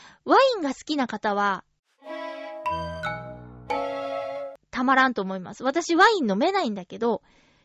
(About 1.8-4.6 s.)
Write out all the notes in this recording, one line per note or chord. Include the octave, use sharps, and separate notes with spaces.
C#4 E4 D#5
E2 E3 B5 G6
B1 G#5 E6 F#6
C#4 B4 C#5 E5 F5 G#5 A5